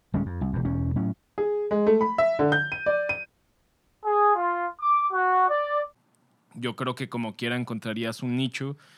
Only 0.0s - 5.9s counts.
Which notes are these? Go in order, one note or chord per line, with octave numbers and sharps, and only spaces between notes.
D1 G3 G#3 C#4
F2
C2
E1 E2
E1 E2 C#4
A2 F#3 C#4
G#4
G#3
A3
B5
E5
D3
G6
D#7
D5
D#7
G#4
F4
D6
F#4
D5